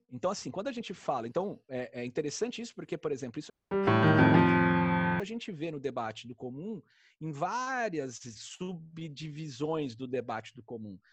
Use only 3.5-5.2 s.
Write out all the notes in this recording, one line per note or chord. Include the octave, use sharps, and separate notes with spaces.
G3
A2
D#3
F2
F3